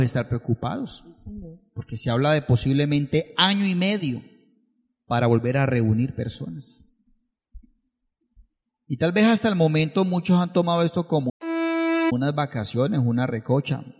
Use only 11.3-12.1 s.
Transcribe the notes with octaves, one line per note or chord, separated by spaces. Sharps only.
E4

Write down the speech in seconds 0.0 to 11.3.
estar preocupados, porque se habla de posiblemente año y medio para volver a reunir personas. Y tal vez hasta el momento muchos han tomado esto como